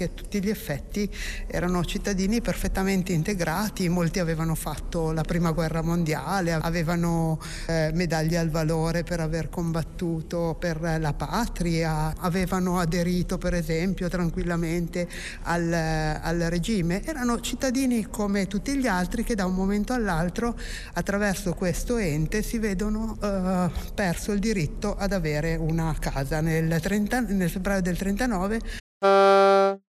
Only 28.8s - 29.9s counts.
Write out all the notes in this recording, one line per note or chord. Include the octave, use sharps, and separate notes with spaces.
G3